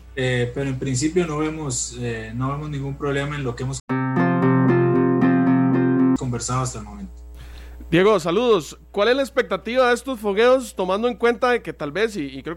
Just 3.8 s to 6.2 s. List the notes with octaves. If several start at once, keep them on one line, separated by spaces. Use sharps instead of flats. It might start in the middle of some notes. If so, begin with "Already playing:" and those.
C3
F3 C4 F4 C5
C3
F3 C4 F4 C5
C3
F3 C4 F4 C5
C3
F3 C4 F4 C5
C3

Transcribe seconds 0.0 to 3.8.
eh, pero en principio no vemos, eh, no vemos ningún problema en lo que hemos